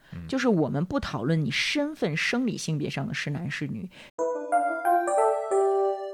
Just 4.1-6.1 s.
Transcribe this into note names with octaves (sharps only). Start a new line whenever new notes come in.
E4 B4
D4
D4 F5
E4
F4 G5
D5
A4 E5
G4 D5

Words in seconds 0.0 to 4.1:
就是我们不讨论你身份、生理性别上的是男是女，